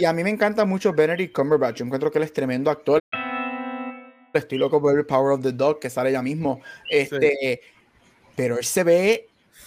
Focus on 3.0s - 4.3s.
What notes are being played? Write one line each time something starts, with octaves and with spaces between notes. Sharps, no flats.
B3 C4 E5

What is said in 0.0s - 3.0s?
y a mí me encanta mucho Benedict Cumberbatch, yo encuentro que él es tremendo actor,